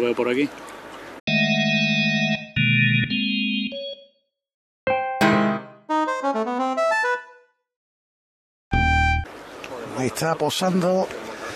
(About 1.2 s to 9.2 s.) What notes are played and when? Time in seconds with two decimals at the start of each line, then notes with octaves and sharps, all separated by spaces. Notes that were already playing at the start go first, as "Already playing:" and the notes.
1.28 D#3 G#3 A3 D#5 E5 F#5
2.56 B2 D3 D#3 G#3 A#3
3.10 G#3 A#3 C4
3.72 C#5
4.87 C5 G5
5.21 C3 D#3 G#3 E4
5.90 D#4
6.07 C5
6.23 C#4
6.34 A3
6.46 B3
6.58 C4
6.77 E5
6.91 A5
7.04 B4
8.73 D#1 G5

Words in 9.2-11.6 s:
Ahí está posando